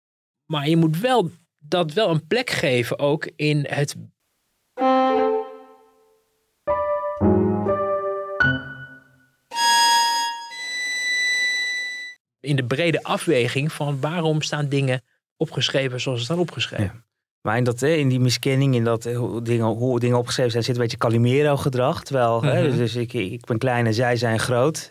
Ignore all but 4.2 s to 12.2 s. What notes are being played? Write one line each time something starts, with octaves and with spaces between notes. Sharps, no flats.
C4
A4
D5 B5
G#2 E3 F#3 G#3
G4 D5
C3 F#6
A#5 G#6
B6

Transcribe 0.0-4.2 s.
Maar je moet wel dat wel een plek geven ook in, het,